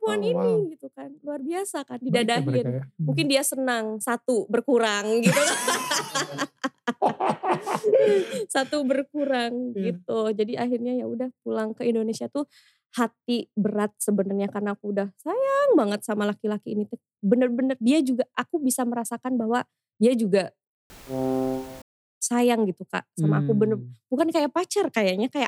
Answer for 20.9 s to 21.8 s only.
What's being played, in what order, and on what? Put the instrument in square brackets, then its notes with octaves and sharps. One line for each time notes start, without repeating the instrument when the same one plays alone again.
[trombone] C3